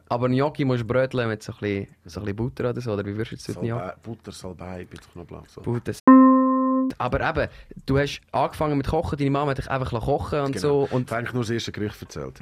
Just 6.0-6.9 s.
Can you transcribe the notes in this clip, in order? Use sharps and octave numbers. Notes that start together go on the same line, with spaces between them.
C4